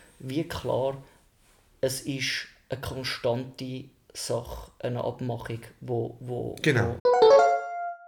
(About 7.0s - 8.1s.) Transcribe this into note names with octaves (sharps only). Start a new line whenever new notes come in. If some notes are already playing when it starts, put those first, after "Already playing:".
B4
F#5
A4
C#5
F5